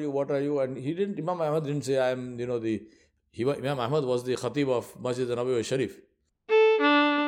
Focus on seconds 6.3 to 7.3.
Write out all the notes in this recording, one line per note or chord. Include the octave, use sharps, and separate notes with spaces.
A4
D4